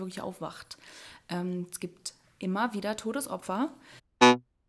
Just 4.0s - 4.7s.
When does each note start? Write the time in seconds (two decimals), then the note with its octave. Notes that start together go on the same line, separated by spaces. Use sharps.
4.22 B2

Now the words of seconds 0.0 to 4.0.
wirklich aufwacht. Ähm, es gibt immer wieder Todesopfer.